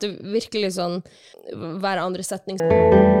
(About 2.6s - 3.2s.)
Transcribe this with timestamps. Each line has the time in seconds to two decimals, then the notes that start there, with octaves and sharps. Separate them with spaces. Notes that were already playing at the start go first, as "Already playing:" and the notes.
Already playing: E3
2.70 F2 A3
2.92 F2 G3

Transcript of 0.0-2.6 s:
virkelig sånn Hver andre setning